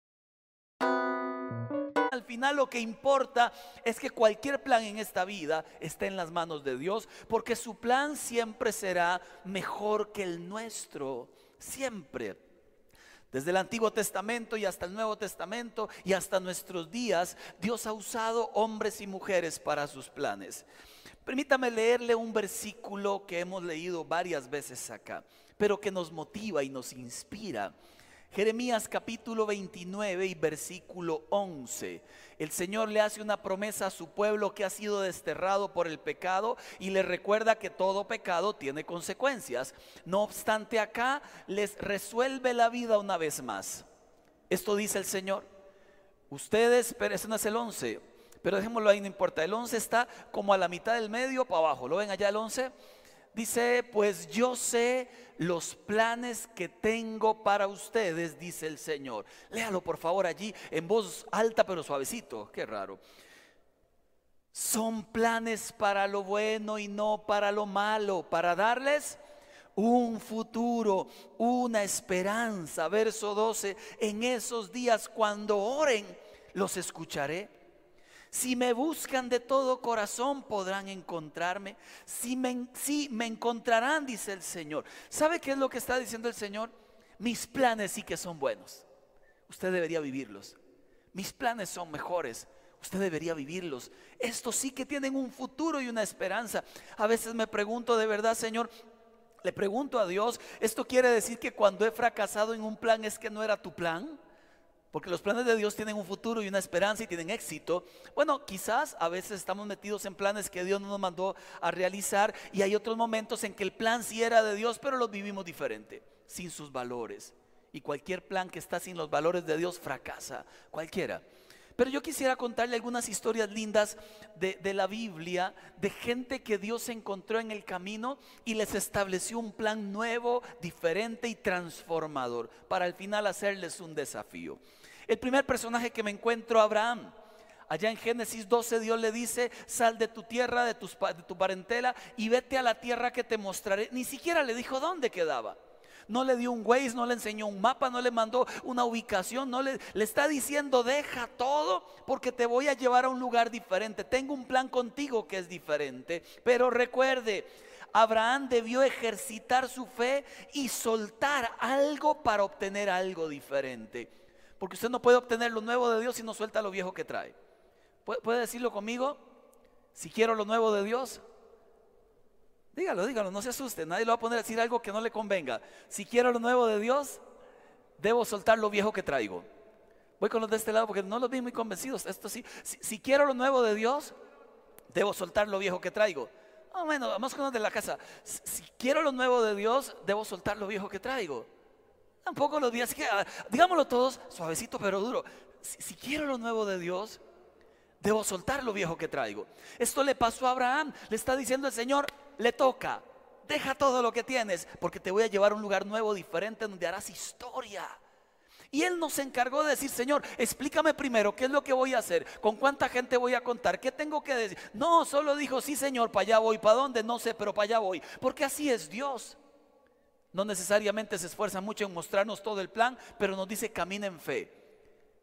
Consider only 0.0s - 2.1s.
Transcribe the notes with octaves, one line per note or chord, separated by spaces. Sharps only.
C3 B3 C4 F#4
A#2
D4 C#5
D#3 D4 B4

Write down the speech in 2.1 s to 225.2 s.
Al final lo que importa es que cualquier plan en esta vida esté en las manos de Dios, porque su plan siempre será mejor que el nuestro, siempre. Desde el Antiguo Testamento y hasta el Nuevo Testamento y hasta nuestros días, Dios ha usado hombres y mujeres para sus planes. Permítame leerle un versículo que hemos leído varias veces acá, pero que nos motiva y nos inspira. Jeremías capítulo 29 y versículo 11. El Señor le hace una promesa a su pueblo que ha sido desterrado por el pecado y le recuerda que todo pecado tiene consecuencias. No obstante, acá les resuelve la vida una vez más. Esto dice el Señor. Ustedes, pero ese no es el 11, pero dejémoslo ahí, no importa. El 11 está como a la mitad del medio para abajo. ¿Lo ven allá el 11? Dice, pues yo sé los planes que tengo para ustedes, dice el Señor. Léalo por favor allí en voz alta pero suavecito. Qué raro. Son planes para lo bueno y no para lo malo, para darles un futuro, una esperanza. Verso 12, en esos días cuando oren, los escucharé si me buscan de todo corazón podrán encontrarme. Si me, si me encontrarán, dice el Señor. ¿Sabe qué es lo que está diciendo el Señor? Mis planes sí que son buenos. Usted debería vivirlos. Mis planes son mejores. Usted debería vivirlos. Estos sí que tienen un futuro y una esperanza. A veces me pregunto de verdad, Señor, le pregunto a Dios, ¿esto quiere decir que cuando he fracasado en un plan es que no era tu plan? Porque los planes de Dios tienen un futuro y una esperanza y tienen éxito. Bueno, quizás a veces estamos metidos en planes que Dios no nos mandó a realizar y hay otros momentos en que el plan sí era de Dios, pero los vivimos diferente, sin sus valores. Y cualquier plan que está sin los valores de Dios fracasa, cualquiera. Pero yo quisiera contarle algunas historias lindas de, la Biblia, de gente que Dios encontró en el camino y les estableció un plan nuevo, diferente y transformador, para al final hacerles un desafío. El primer personaje que me encuentro, Abraham. Allá en Génesis 12 Dios le dice, sal de tu tierra, de, tus, de tu parentela y vete a la tierra que te mostraré. Ni siquiera le dijo dónde quedaba no le dio un Waze, no le enseñó un mapa, no le mandó una ubicación, no le, le está diciendo deja todo porque te voy a llevar a un lugar diferente. Tengo un plan contigo que es diferente. Pero recuerde, Abraham debió ejercitar su fe y soltar algo para obtener algo diferente. Porque usted no puede obtener lo nuevo de Dios si no suelta lo viejo que trae. ¿Puede decirlo conmigo? Si quiero lo nuevo de Dios, Dígalo, dígalo, no se asuste. Nadie lo va a poner a decir algo que no le convenga. Si quiero lo nuevo de Dios, debo soltar lo viejo que traigo. Voy con los de este lado porque no los vi muy convencidos. Esto sí, si, quiero lo nuevo de Dios, debo soltar lo viejo que traigo. Ah, bueno, vamos con los de la casa. Si, quiero lo nuevo de Dios, debo soltar lo viejo que traigo. Tampoco los días que, ah, digámoslo todos, suavecito pero duro. si quiero lo nuevo de Dios, debo soltar lo viejo que traigo. Esto le pasó a Abraham. Le está diciendo el Señor, le toca. Deja todo lo que tienes porque te voy a llevar a un lugar nuevo, diferente, donde harás historia. Y él nos encargó de decir, Señor, explícame primero qué es lo que voy a hacer, con cuánta gente voy a contar, qué tengo que decir. No, solo dijo, sí, Señor, para allá voy, para dónde, no sé, pero para allá voy. Porque así es Dios. No necesariamente se esfuerza mucho en mostrarnos todo el plan, pero nos dice, camina en fe.